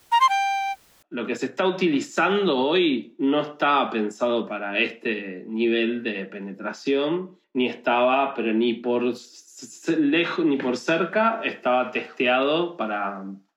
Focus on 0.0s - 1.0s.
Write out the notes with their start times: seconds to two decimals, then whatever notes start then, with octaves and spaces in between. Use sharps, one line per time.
0.12 A#5
0.20 C6
0.29 G5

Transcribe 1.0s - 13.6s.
Lo que se está utilizando hoy no estaba pensado para este nivel de penetración, ni estaba, pero ni por lejos ni por cerca, estaba testeado para